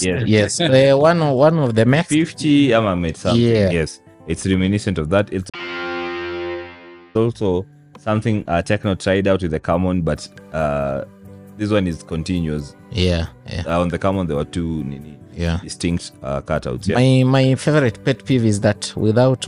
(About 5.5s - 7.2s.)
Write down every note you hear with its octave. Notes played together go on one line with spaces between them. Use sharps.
F3 C4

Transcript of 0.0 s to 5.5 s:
yes, yes. Uh, one of one of the Max. 50 ama made something. Yeah. Yes. It's reminiscent of that. It's